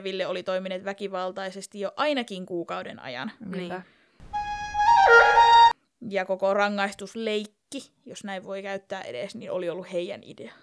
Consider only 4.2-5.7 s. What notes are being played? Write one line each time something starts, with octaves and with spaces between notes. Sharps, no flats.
G#5
G#5
A#5
G5
A#4
G#5
A#5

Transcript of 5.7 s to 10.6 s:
Ja koko rangaistusleikki, jos näin voi käyttää edes, niin oli ollut heidän idea.